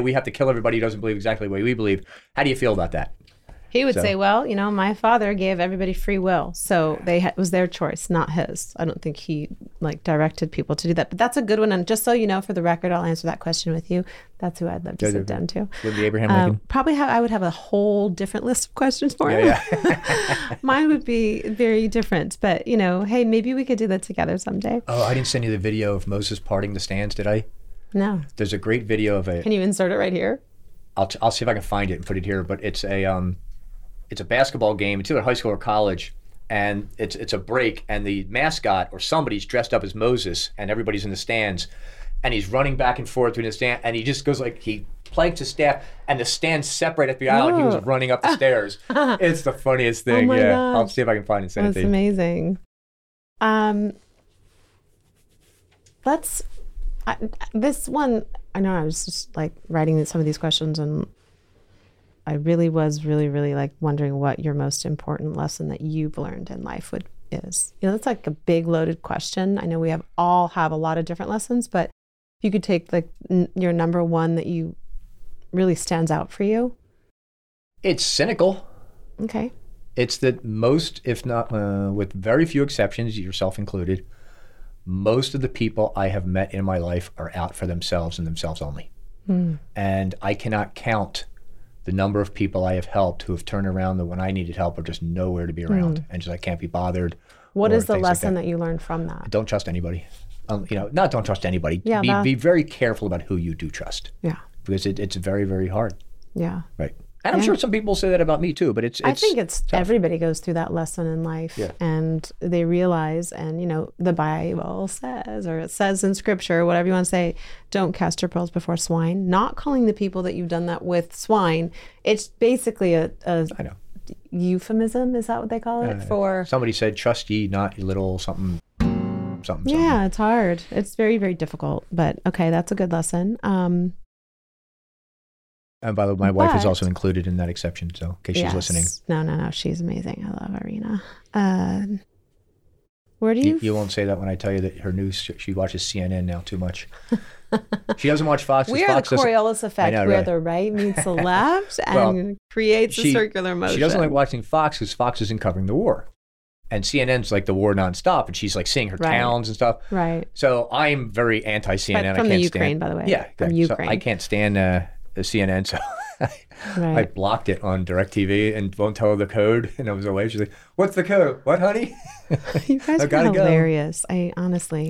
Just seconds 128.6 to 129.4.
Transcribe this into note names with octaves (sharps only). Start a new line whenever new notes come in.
G#2 C3 F#3 A#3